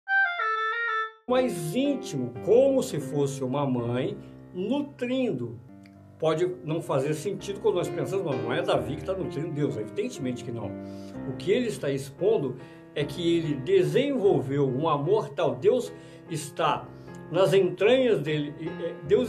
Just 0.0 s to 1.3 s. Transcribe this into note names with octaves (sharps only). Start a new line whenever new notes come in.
G5
F5
A4
A4
A#4
A4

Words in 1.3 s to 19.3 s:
mais íntimo, como se fosse uma mãe nutrindo pode não fazer sentido quando nós pensamos, não, não é Davi que está nutrindo Deus, evidentemente que não. O que ele está expondo é que ele desenvolveu um amor tal, Deus está nas entranhas dele, Deus